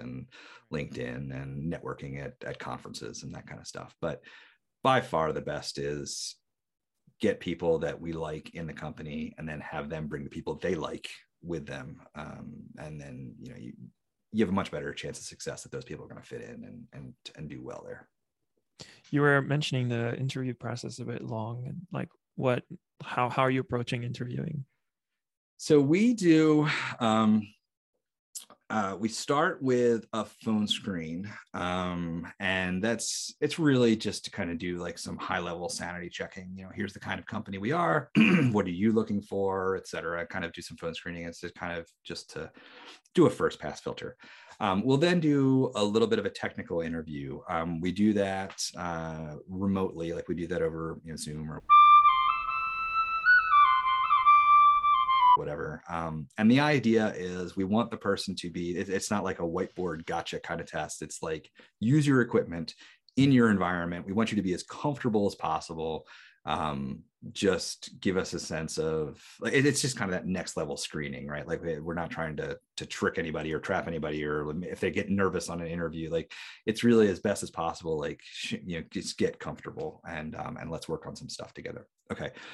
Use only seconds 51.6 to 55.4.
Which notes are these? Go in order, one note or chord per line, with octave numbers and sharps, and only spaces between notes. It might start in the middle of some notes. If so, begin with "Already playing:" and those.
D6
D6
C6
E6
E6
F#6
E6
D6
C6
C6
E6
D6
C6
D6
D6
C6
C6
B5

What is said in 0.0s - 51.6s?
and LinkedIn and networking at at conferences and that kind of stuff. But by far the best is get people that we like in the company and then have them bring the people they like with them um, and then you know you you have a much better chance of success that those people are going to fit in and and and do well there you were mentioning the interview process a bit long and like what how how are you approaching interviewing? So we do um, uh, we start with a phone screen um, and that's it's really just to kind of do like some high level sanity checking you know here's the kind of company we are what are you looking for et cetera kind of do some phone screening. It's just kind of just to do a first pass filter um, we'll then do a little bit of a technical interview. Um, we do that uh, remotely, like we do that over you know, Zoom or